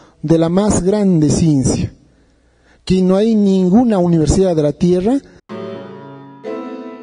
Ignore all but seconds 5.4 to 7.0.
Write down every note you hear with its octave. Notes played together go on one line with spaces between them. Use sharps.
A2 F#3 G3
C#3
A3 B3 C4 E4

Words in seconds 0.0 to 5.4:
de la más grande ciencia que no hay ninguna universidad de la Tierra